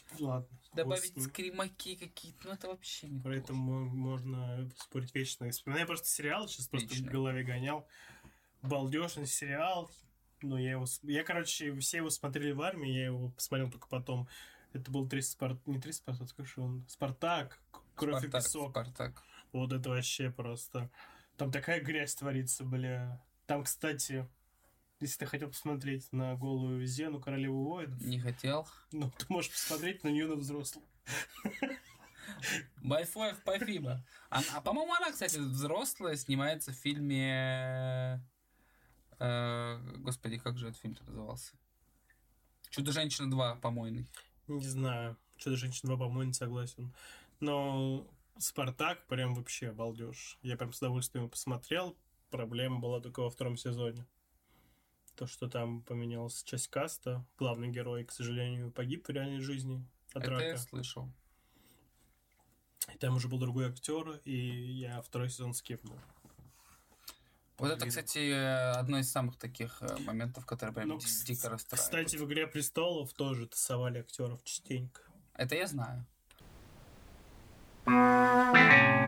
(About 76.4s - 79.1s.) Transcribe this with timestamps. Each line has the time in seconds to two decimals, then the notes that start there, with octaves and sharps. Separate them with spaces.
77.87 B2 B3
78.53 E3 A3 C4
78.67 A2 C3 C#4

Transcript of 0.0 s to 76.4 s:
Ладно. добавить ним. скримаки какие-то. Ну, это вообще не Про это то. мо- можно спорить вечно. Я вспоминаю просто сериал, сейчас просто Вечно. в голове гонял. Балдежный сериал. Ну, я его... Я, короче, все его смотрели в армии, я его посмотрел только потом. Это был три Спарт... Не три Спартак, как же он? Спартак, Кровь Спартак, и песок. Спартак. Вот это вообще просто... Там такая грязь творится, бля. Там, кстати, если ты хотел посмотреть на голую Зену, королеву воинов, Не хотел. ну, ты можешь посмотреть на нее на взрослых. Байфоев, спасибо. А, а, по-моему, она, кстати, взрослая, снимается в фильме... э, господи, как же этот фильм назывался? Чудо-женщина 2, помойный. Не знаю. Что-то женщина 2, по-моему, не согласен. Но Спартак прям вообще балдеж. Я прям с удовольствием посмотрел. Проблема была только во втором сезоне. То, что там поменялась часть каста. Главный герой, к сожалению, погиб в реальной жизни от Это я рака. слышал. И там уже был другой актер, и я второй сезон скипнул. Вот это, кстати, одно из самых таких э, моментов, которые прям Ну, дико расстраивают. Кстати, в «Игре престолов» тоже тасовали актеров частенько. Это я знаю.